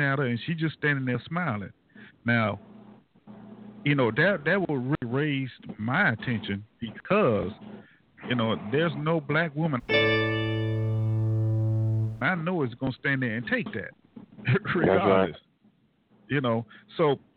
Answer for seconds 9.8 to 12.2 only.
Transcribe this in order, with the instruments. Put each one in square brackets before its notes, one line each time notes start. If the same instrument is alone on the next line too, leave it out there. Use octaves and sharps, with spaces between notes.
[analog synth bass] A2 [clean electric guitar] A4 D5